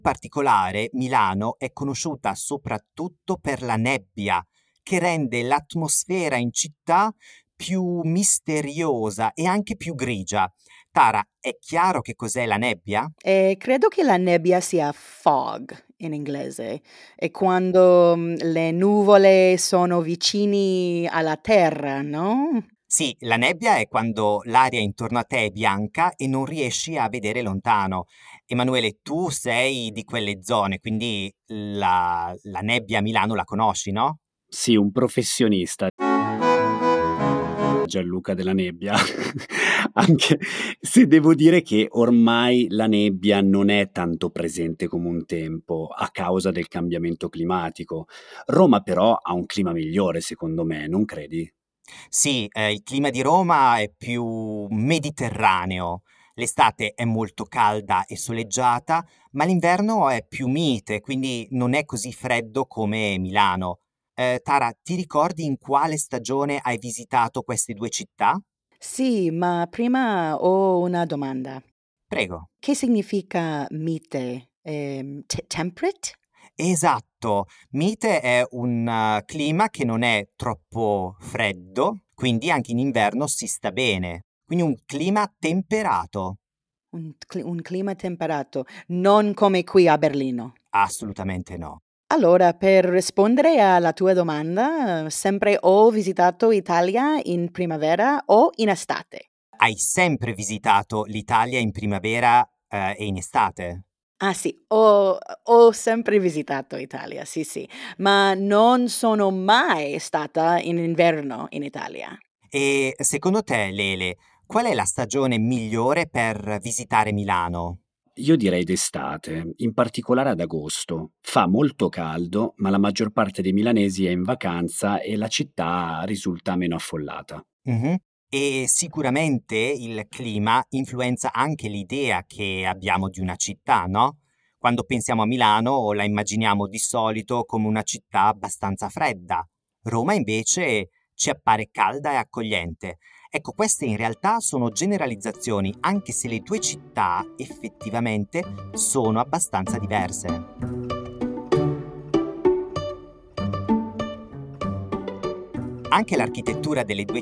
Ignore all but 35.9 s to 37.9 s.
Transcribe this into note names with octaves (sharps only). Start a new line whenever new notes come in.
A3 C#4 F#4
A2
E3 B3 E4 B4
A2
E3 B3 E4 B4
E2
C#3 E3 G#3
E2
C#3 E3 G#3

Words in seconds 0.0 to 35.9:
particolare Milano è conosciuta soprattutto per la nebbia, che rende l'atmosfera in città più misteriosa e anche più grigia. Tara, è chiaro che cos'è la nebbia? Eh, credo che la nebbia sia fog in inglese. È quando mm, le nuvole sono vicini alla terra, no? Sì, la nebbia è quando l'aria intorno a te è bianca e non riesci a vedere lontano. Emanuele, tu sei di quelle zone, quindi la, la nebbia a Milano la conosci, no? Sì, un professionista